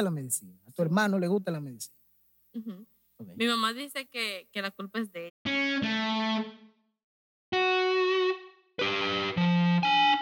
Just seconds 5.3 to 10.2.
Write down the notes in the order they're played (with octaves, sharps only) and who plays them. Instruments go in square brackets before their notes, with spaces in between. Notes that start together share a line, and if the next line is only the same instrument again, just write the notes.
[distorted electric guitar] C#4
A3
[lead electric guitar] F#4
G4 B4
F3
D4 G#5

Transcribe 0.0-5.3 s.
la medicina, a tu hermano le gusta la medicina? Mi mamá dice que, que la culpa es de